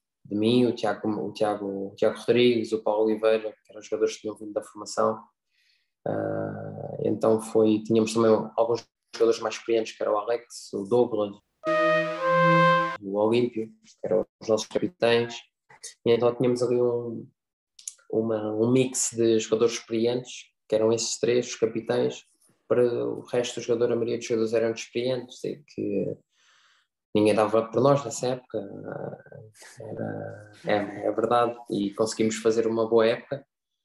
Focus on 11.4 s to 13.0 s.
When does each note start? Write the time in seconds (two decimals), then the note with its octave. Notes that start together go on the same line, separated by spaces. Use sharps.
11.66 E3 D#5
12.19 C5